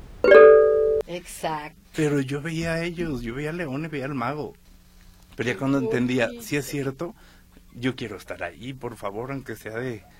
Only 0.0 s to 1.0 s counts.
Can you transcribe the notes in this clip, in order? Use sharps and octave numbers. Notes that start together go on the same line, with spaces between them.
G4 A4 B4 D5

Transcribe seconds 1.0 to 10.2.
Exacto. Pero yo veía a ellos, yo veía a León y veía al mago. Pero ya cuando entendía, si es cierto, yo quiero estar ahí, por favor, aunque sea de,